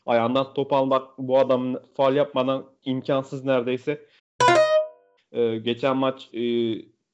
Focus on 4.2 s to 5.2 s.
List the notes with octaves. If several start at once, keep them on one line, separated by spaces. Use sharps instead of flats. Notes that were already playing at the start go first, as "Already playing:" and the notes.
B4
F4
D#5